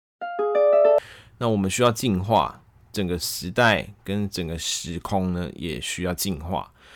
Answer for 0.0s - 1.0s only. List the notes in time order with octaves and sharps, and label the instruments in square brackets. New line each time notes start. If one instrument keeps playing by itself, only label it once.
[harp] F5
G#4
D5
E5
A4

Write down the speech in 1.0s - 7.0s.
那我们需要进化，整个时代跟整个时空呢也需要进化，